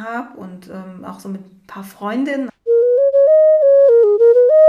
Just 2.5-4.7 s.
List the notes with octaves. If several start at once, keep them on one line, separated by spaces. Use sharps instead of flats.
A#4
B4
C#5
C#5
D#5
D#5
C#5
A#4
G#4
A#4
B4
D#5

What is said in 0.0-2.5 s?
habe und ähm, auch so mit ein paar Freundinnen.